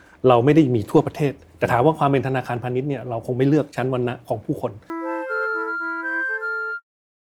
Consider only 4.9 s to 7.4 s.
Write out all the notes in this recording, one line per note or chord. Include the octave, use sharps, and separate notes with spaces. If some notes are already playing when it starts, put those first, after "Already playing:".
Already playing: E4
C5 A5
A4 F6
E4
F6
E4
C5 G6
A4
F6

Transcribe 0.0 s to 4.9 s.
เราไม่ได้มีทั่วประเทศ แต่ถามว่าความเป็นธนาคารพาณิชย์เนี่ยเราคงไม่เลือกชั้นวรรณะของผู้คน